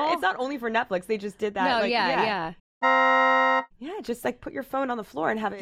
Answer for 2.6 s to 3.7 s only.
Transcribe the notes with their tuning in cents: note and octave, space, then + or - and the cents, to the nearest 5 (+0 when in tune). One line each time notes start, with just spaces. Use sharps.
C4 +0 F5 +0 A#5 +15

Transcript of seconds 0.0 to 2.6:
Yeah, it's not only for Netflix. They just did that. No, like, yeah, yeah, yeah.